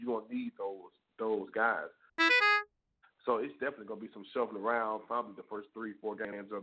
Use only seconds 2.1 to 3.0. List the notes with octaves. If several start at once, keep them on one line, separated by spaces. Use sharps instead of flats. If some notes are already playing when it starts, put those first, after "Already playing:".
E4
B4
G#4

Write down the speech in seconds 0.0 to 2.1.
you're gonna need those those guys.